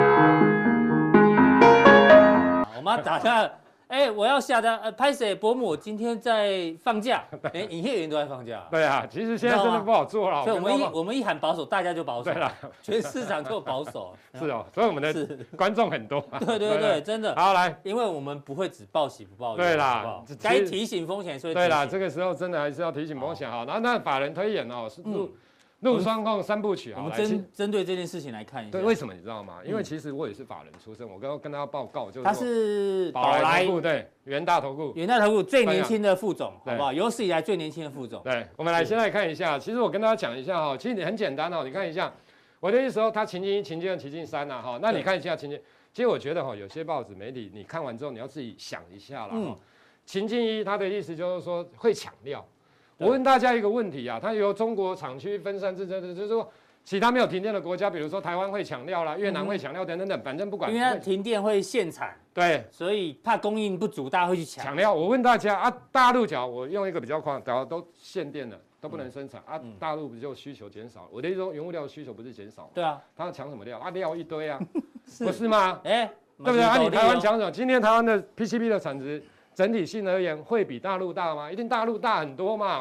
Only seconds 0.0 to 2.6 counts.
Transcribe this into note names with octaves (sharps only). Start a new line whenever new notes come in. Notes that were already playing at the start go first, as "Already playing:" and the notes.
Already playing: C#2 G#4
D#3
G#3
D#2
D#3
G#3
F2
C#3 A#4
G#3 C#5
F2 D#5
F2